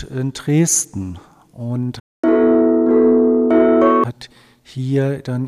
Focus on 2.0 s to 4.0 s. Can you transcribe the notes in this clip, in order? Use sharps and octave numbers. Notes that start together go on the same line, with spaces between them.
B3 E4 F#4 A4 E5
B3 F#4 A4
B3 E4 F#4 A4 E5
C#5 C#6